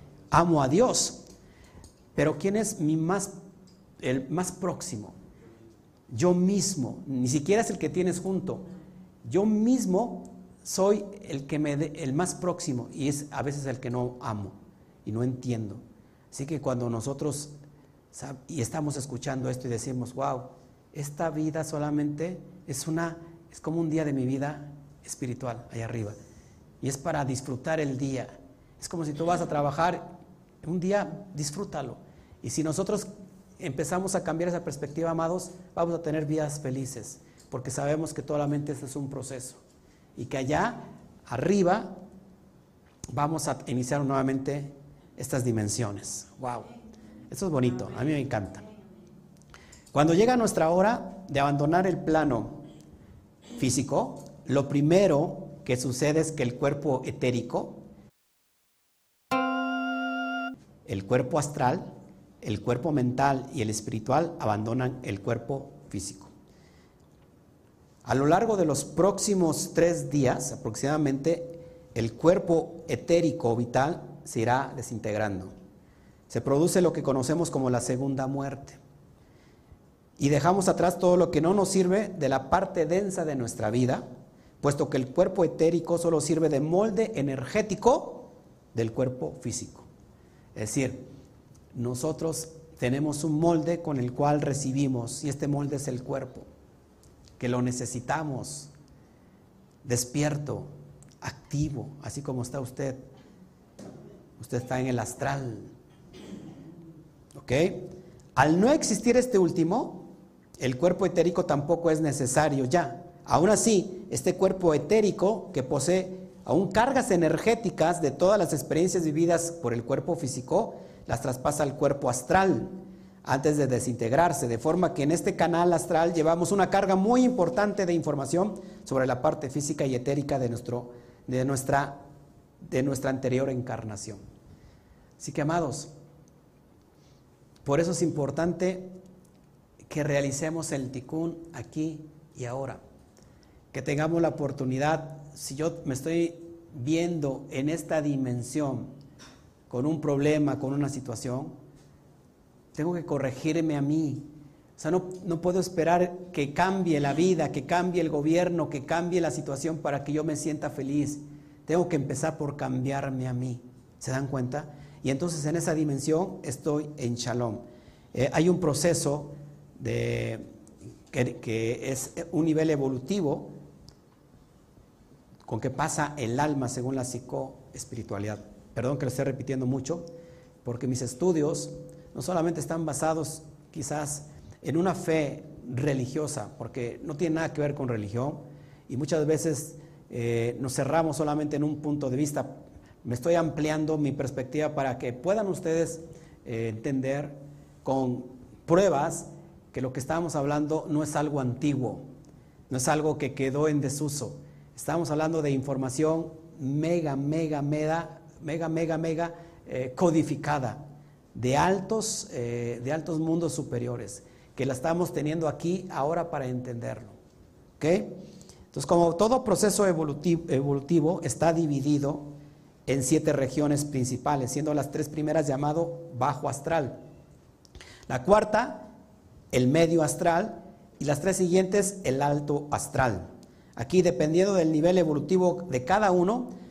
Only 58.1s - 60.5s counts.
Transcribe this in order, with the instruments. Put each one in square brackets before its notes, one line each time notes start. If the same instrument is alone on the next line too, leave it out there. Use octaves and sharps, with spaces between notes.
[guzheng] C4 [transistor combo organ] F5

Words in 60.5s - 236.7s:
el cuerpo astral, el cuerpo mental y el espiritual abandonan el cuerpo físico. A lo largo de los próximos tres días aproximadamente, el cuerpo etérico vital se irá desintegrando. Se produce lo que conocemos como la segunda muerte. Y dejamos atrás todo lo que no nos sirve de la parte densa de nuestra vida, puesto que el cuerpo etérico solo sirve de molde energético del cuerpo físico. Es decir, nosotros tenemos un molde con el cual recibimos y este molde es el cuerpo, que lo necesitamos despierto, activo, así como está usted. Usted está en el astral. ¿Ok? Al no existir este último, el cuerpo etérico tampoco es necesario ya. Aún así, este cuerpo etérico que posee aún cargas energéticas de todas las experiencias vividas por el cuerpo físico, las traspasa al cuerpo astral antes de desintegrarse, de forma que en este canal astral llevamos una carga muy importante de información sobre la parte física y etérica de, nuestro, de, nuestra, de nuestra anterior encarnación. Así que, amados, por eso es importante que realicemos el ticún aquí y ahora, que tengamos la oportunidad, si yo me estoy viendo en esta dimensión, con un problema, con una situación, tengo que corregirme a mí. O sea, no, no puedo esperar que cambie la vida, que cambie el gobierno, que cambie la situación para que yo me sienta feliz. Tengo que empezar por cambiarme a mí. ¿Se dan cuenta? Y entonces en esa dimensión estoy en shalom. Eh, hay un proceso de, que, es un nivel evolutivo con que pasa el alma según la psicoespiritualidad. Perdón que lo esté repitiendo mucho, porque mis estudios no solamente están basados quizás en una fe religiosa, porque no tiene nada que ver con religión, y muchas veces eh, nos cerramos solamente en un punto de vista. Me estoy ampliando mi perspectiva para que puedan ustedes eh, entender con pruebas que lo que estamos hablando no es algo antiguo, no es algo que quedó en desuso. Estamos hablando de información mega, mega, mega, mega, mega, mega eh, codificada, de altos, eh, de altos mundos superiores, que la estamos teniendo aquí ahora para entenderlo. ¿Ok? Entonces, como todo proceso evolutivo, evolutivo está dividido en siete regiones principales, siendo las tres primeras llamado bajo astral. La cuarta, el medio astral, y las tres siguientes, el alto astral. Aquí, dependiendo del nivel evolutivo de cada uno,